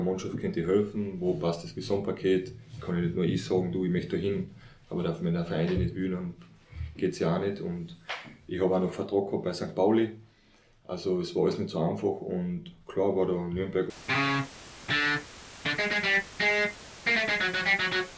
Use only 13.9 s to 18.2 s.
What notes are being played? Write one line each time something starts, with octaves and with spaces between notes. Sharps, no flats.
C3
C#3
D3
D3
G#3
G#3
G3
G#3
A#3
A3
G#3
F#3
F#3
G3
F#3
F#3